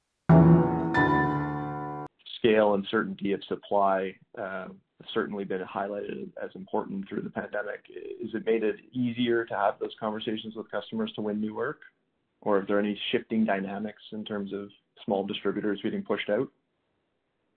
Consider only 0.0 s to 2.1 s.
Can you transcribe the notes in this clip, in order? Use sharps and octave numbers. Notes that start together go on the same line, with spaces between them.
E2 A#2 E3 C#4
D2 B5 A6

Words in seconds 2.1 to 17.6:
scale and certainty of supply um, certainly been highlighted as important through the pandemic. Has it made it easier to have those conversations with customers to win new work? Or are there any shifting dynamics in terms of small distributors getting pushed out?